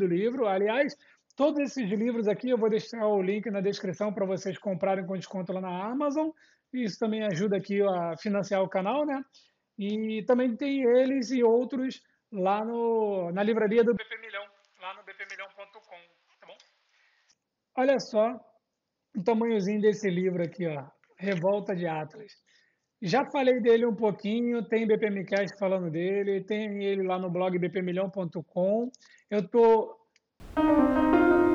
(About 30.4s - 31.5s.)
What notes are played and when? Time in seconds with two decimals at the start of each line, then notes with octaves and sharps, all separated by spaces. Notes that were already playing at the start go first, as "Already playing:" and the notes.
30.57 D#4
30.68 D4
30.78 C4
30.96 D#4
31.13 F4
31.31 D#4